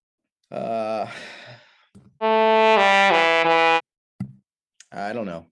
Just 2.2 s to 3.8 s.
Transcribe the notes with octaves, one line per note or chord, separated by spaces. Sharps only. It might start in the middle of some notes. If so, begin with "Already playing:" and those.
Already playing: A3
G3
E3
E3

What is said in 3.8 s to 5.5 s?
I don't know.